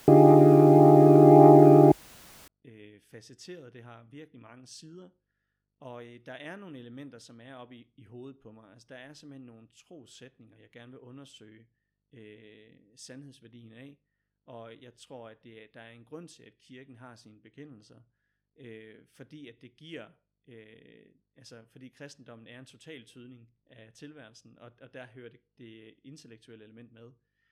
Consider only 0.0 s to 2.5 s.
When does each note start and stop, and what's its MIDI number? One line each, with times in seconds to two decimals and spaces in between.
0.08 1.91 50
0.08 1.91 63
0.08 1.91 65
0.08 1.91 67
0.08 1.91 68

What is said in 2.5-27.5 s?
øh, facetteret. Det har virkelig mange sider. Og øh, der er nogle elementer, som er oppe i, i hovedet på mig. Altså der er simpelthen nogle trosætninger, jeg gerne vil undersøge øh, sandhedsværdien af. Og jeg tror, at det, der er en grund til, at kirken har sine bekendelser. Øh, fordi at det giver, øh, altså fordi kristendommen er en total tydning af tilværelsen, og, og der hører det, det intellektuelle element med.